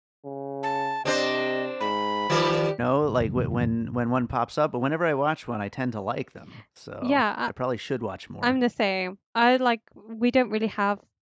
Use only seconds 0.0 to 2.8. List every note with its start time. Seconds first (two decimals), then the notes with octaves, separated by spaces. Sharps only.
0.24 C#3
0.63 A5
1.05 C3 C4 D4 C5 D#5
1.80 G#2 B5
2.30 D#3 F3 G3 G4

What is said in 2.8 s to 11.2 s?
know, like wh- when when one pops up. But whenever I watch one, I tend to like them. So Yeah, I I, probably should watch more. I'm the same. I like we don't really have.